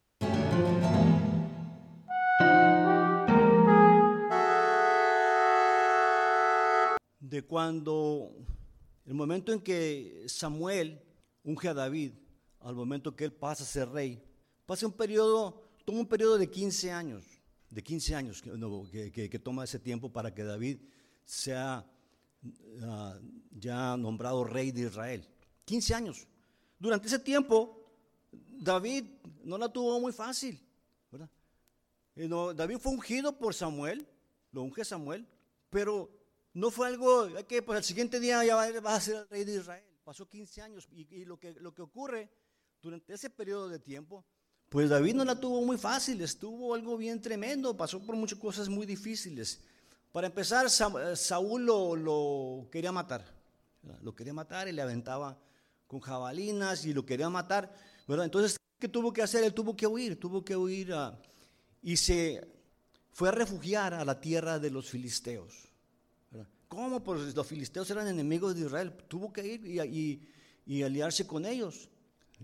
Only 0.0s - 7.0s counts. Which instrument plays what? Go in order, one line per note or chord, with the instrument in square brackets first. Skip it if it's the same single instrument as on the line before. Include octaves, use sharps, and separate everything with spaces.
[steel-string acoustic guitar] B2 A3 C#4 G4
D#2 D#3 D4 F#4 C#5
A#2 F3
G#2 B2 D#4
D2 D#3 A#3 E5 G5 A5
B2 E3 G3 G#3 A#3 B3
[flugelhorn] F#5
[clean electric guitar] F3 D#4
[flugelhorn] G4
[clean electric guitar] F3 G#3 A#3 [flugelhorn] A#4
[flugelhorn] G#4
[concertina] F#4 G#4 A4 E5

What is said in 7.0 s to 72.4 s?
de cuando, el momento en que Samuel unge a David, al momento que él pasa a ser rey, pasa un periodo, toma un periodo de 15 años, de 15 años que toma ese tiempo para que David sea ya nombrado rey de Israel. 15 años. Durante ese tiempo, David no la tuvo muy fácil. ¿verdad? No, David fue ungido por Samuel, lo unge Samuel, pero no fue algo que pues, el siguiente día ya va, a ser el rey de Israel. Pasó 15 años y, y lo, que, lo que ocurre durante ese periodo de tiempo, pues David no la tuvo muy fácil, estuvo algo bien tremendo, pasó por muchas cosas muy difíciles. Para empezar, Saúl lo, quería matar. Lo quería matar y le aventaba con jabalinas y lo quería matar. ¿verdad? Entonces, ¿qué tuvo que hacer? Él tuvo que huir, tuvo que huir y se fue a refugiar a la tierra de los filisteos. ¿Cómo? Pues los filisteos eran enemigos de Israel. Tuvo que ir y, aliarse con ellos.